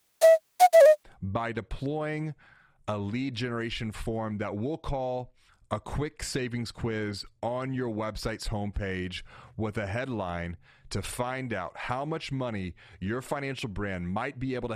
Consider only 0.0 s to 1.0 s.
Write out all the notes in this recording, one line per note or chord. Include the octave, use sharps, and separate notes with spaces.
E5
F#5
E5
C#5
D#5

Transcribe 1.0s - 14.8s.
by deploying a lead generation form that we'll call a quick savings quiz on your website's homepage with a headline to find out how much money your financial brand might be able to